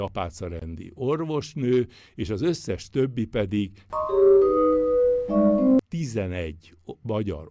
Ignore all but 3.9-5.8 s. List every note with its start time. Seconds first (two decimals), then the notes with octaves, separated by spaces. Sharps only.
3.93 D#5 A#5 C6 C#6 D#6
4.09 G4 G#4 C#5
4.41 D#4 B4 D#6
4.73 B4
5.28 G3 G#3 D#4 D5 E5 C#6
5.58 A#3 C4 C5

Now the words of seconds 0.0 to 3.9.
apácarendi orvosnő, és az összes többi pedig